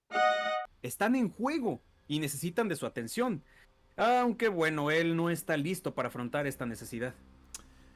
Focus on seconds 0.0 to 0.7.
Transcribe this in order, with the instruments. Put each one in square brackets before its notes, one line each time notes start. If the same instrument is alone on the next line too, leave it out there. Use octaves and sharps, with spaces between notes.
[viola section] D#5 F#5